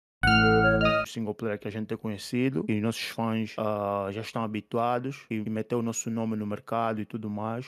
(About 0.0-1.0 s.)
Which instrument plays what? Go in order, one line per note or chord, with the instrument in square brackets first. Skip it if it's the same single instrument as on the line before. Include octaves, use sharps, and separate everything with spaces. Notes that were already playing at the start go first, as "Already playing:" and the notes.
[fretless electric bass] A1 A2 [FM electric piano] F#5 F6
[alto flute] A4
C#5
[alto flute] D#5 [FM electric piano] D#6 F6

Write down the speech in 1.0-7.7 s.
single player que a gente tem conhecido e os nossos fãs ah, já estão habituados e meter o nosso nome no mercado e tudo mais,